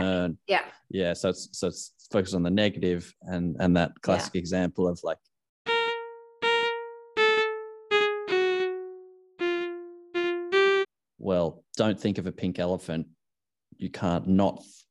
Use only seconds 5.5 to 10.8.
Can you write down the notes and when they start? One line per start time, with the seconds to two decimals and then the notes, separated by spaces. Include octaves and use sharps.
5.67 A#4
6.42 A#4
7.17 A4
7.91 G#4
8.28 F#4
9.40 F4
10.15 F4
10.52 G4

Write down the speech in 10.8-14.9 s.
well, don't think of a pink elephant. You can't not